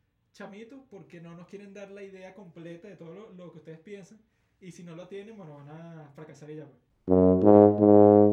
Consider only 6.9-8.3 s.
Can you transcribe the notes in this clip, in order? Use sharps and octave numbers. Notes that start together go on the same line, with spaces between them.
F#2
G#2
G#2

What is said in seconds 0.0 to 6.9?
chamitos porque no nos quieren dar la idea completa de todo lo, lo que ustedes piensan y si no lo tienen, bueno, van a fracasar y ya, pues.